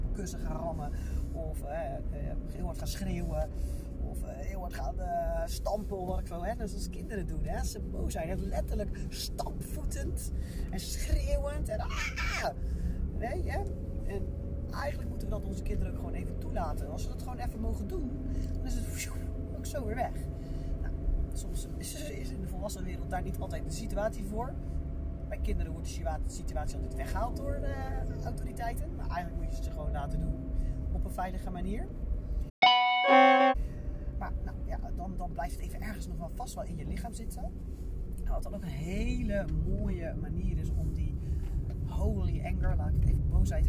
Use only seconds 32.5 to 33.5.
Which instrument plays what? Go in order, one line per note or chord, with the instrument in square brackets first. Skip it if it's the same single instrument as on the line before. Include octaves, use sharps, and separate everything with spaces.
[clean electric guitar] F#5 B5
[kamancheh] C4 C#5